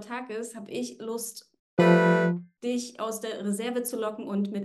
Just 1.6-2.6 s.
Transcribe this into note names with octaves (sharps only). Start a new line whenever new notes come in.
F3 G3 A3 B4